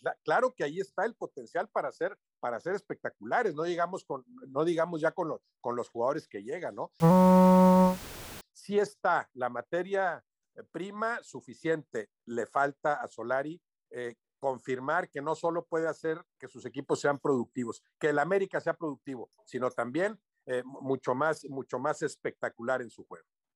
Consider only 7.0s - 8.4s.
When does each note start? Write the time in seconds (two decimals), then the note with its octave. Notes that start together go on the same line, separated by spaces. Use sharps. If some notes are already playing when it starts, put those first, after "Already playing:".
7.02 E3
7.10 F#3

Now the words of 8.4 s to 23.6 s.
Sí está la materia prima suficiente, le falta a Solari eh, confirmar que no solo puede hacer que sus equipos sean productivos, que el América sea productivo, sino también eh, mucho, más, mucho más espectacular en su juego.